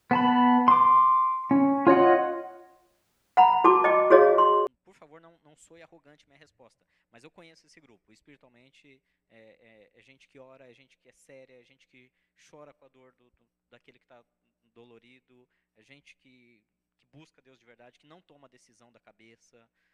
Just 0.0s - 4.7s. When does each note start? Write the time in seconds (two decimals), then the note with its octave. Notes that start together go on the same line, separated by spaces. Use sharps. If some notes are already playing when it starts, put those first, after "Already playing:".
0.11 B3 A5 B5
0.68 C6 D6
1.51 C#4
1.87 F4 C#5 D#5 F#5
3.37 F#5 A#5 B5
3.64 F#4 A5 D6
3.84 D#5 G5 D6
4.11 F#4 G#4 C#5 D#5 F5
4.38 C6